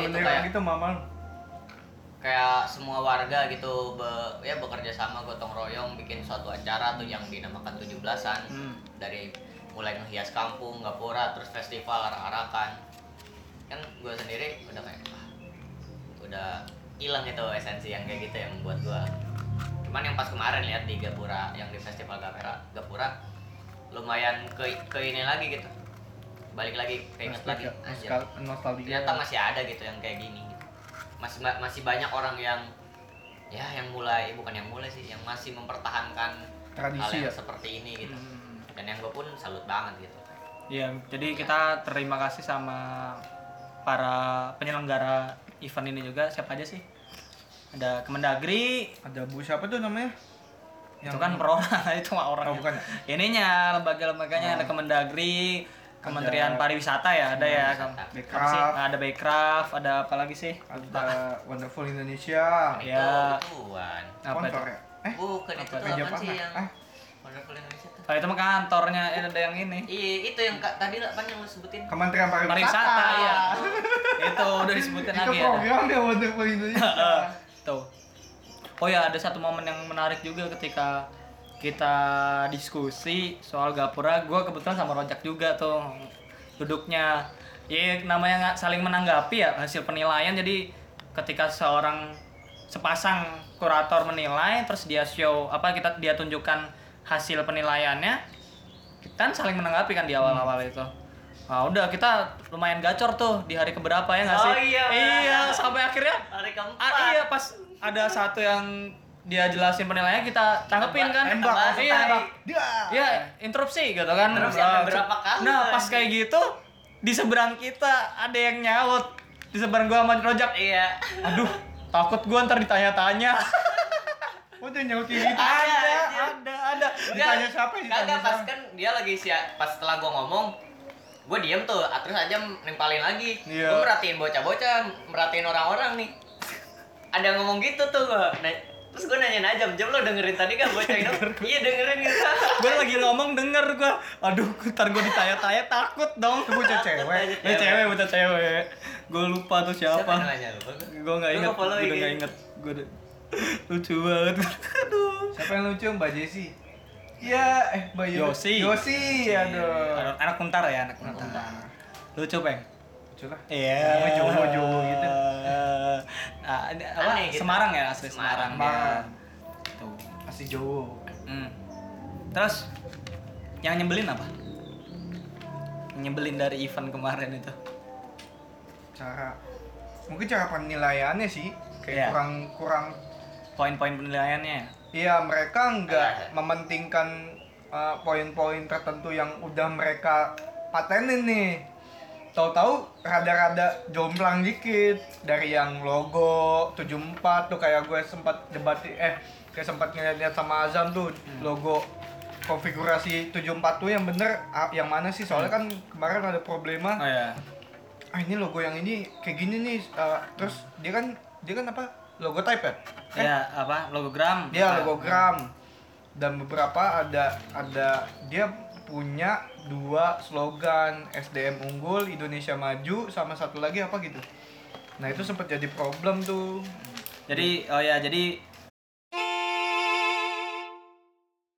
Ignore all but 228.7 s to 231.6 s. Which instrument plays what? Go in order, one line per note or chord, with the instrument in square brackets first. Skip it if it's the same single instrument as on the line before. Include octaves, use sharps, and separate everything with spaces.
[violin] F4 A4